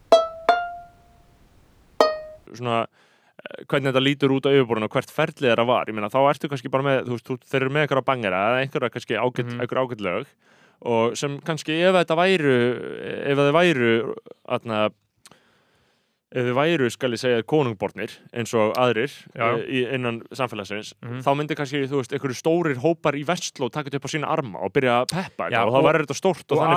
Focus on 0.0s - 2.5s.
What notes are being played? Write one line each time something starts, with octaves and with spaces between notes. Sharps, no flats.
E5
F5
D#5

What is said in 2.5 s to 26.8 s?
svona eh, hvernig þetta lítur út á yfirborðinu og hvert ferlið þeirra var, ég meina, þá ertu kannski bara með, þú veist, þú- þeir eru með eitthvað bangera eða einhverja kannski ágætt, Mhm. einhver ágætt lög og sem kannski ef þetta væru ef þið væru atna, ef þið væru, skal ég segja, konungbornir eins og aðrir í, innan samfélagsins, Mhm. þá myndi kannski, þú veist, einhverju stórir hópar í vestló taka þetta upp á sína arma og byrja að peppa Já, og og- þá verður þetta stórt og, og þannig